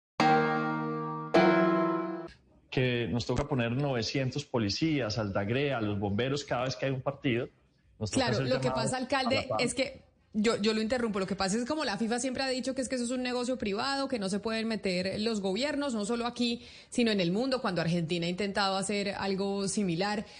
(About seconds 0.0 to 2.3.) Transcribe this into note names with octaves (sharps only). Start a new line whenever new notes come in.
D#3 A#3 A#5
E3 F#3 E4 F4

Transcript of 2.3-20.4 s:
que nos toca poner 900 policías, aldagrea, los bomberos cada vez que hay un partido. claro, lo que pasa, alcalde, es que yo, yo lo interrumpo. Lo que pasa es como la FIFA siempre ha dicho que es que eso es un negocio privado, que no se pueden meter los gobiernos, no solo aquí, sino en el mundo, cuando Argentina ha intentado hacer algo similar.